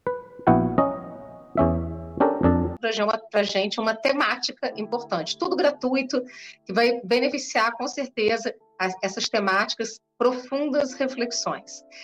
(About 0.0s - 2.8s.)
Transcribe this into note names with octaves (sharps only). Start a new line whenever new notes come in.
B4
A#1 B3 E4 F#4 F#5 G5
C#4 D#5 A#5
E2 C#4 E5
C#4 D4 G4 A4 A#4
F2 D4 A4 A5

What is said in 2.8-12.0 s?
para a gente uma temática importante. Tudo gratuito, que vai beneficiar com certeza essas temáticas, profundas reflexões.